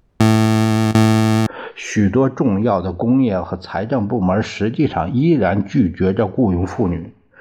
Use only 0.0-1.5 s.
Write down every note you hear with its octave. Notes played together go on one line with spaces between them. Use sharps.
A2
A2